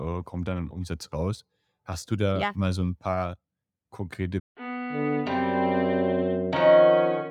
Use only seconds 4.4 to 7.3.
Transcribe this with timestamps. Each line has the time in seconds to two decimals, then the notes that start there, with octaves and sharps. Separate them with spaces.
4.58 B3
4.93 D3
5.27 F#2 G3 C4
6.53 D#3 F3 C#4 F#5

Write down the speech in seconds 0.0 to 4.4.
Euro kommt dann ein Umsatz raus. Hast du da ja. mal so ein paar konkrete